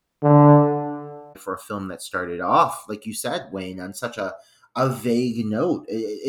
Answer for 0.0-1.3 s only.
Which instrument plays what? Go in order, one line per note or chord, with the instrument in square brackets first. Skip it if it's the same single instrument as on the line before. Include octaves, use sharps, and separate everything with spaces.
[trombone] D3